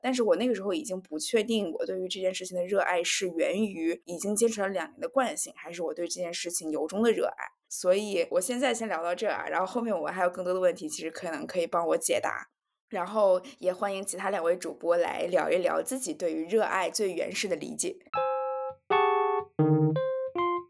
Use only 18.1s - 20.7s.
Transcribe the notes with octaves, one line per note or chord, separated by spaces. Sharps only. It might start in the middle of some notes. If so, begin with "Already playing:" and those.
C5 G#5 E6
G4 G#4 F#5 A5 C#6
D3 D#3
C5
F4 C6